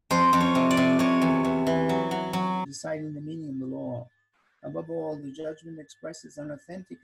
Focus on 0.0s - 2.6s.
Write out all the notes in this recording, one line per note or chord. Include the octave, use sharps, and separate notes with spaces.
F2 C5
F2
C#5
C3
D5
C3
C3 C#5
E2
E2
E3
F#3
F#3
F#3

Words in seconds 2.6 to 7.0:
deciding the meaning of the law. Above all, the judgment expresses an authentic